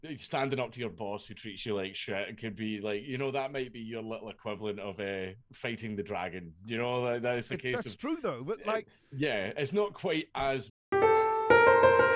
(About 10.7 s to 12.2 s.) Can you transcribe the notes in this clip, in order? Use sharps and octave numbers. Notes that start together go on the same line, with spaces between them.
G4
A4
A#4
C5
C5
A#4